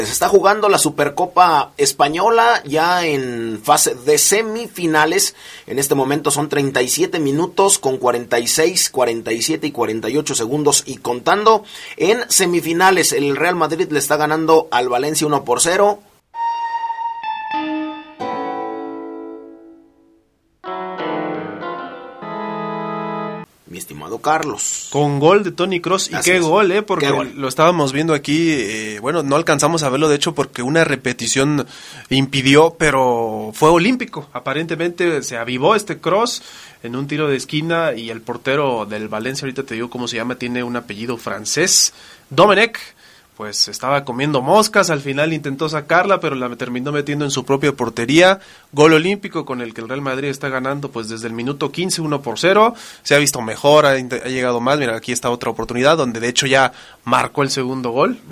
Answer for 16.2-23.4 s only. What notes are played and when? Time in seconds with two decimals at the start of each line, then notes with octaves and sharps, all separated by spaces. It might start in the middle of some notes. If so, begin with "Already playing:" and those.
16.35 A#5
17.23 A5
17.51 D#4 A5
18.20 C#4 E4 A4 B4 F#5 G5
20.64 F#3 E4 F#4
20.98 D#3 F3 A3 D4 B4
21.34 G#2
21.61 C#4 F4 B4
21.79 C4
22.22 E3 G#3 A4 D#5 B5